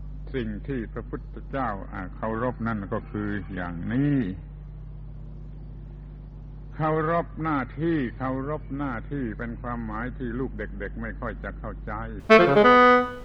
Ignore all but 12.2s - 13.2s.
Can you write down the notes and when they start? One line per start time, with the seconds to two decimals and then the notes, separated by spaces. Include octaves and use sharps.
12.30 A3
12.39 F3
12.47 C#3
12.56 G#3
12.64 B3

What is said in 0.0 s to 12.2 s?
สิ่งที่พระพุทธเจ้าเคารพนั่นก็คืออย่างนี้เคารพหน้าที่เคารพหน้าที่เป็นความหมายที่ลูกเด็กๆ ไม่ค่อยจะเข้าใจ